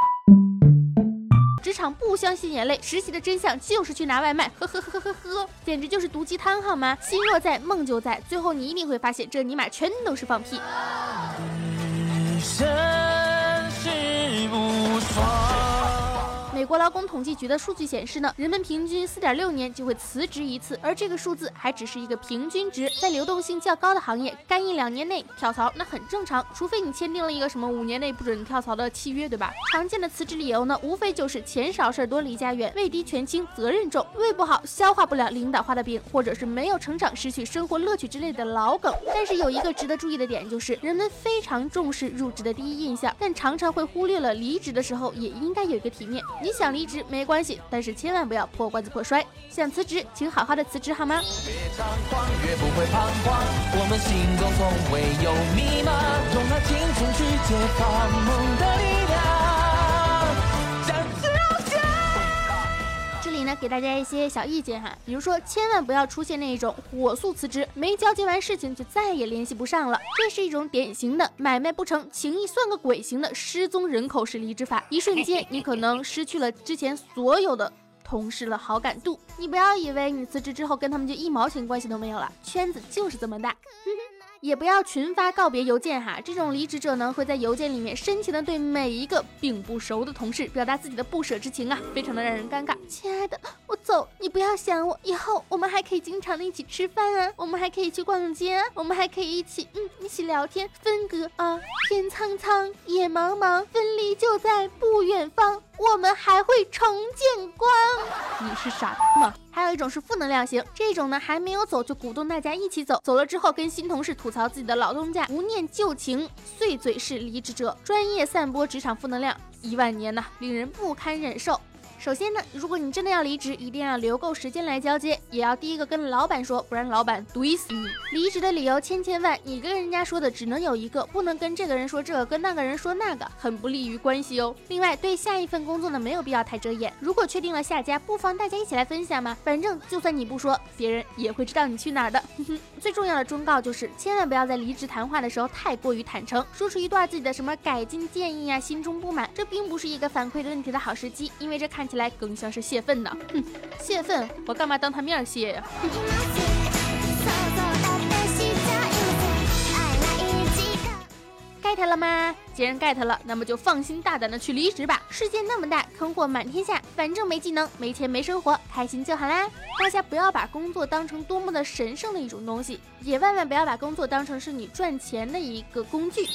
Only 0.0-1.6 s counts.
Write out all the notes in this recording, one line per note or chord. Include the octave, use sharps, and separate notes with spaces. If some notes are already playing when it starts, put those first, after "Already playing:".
Already playing: B5
G3
D3
A3
B2 D6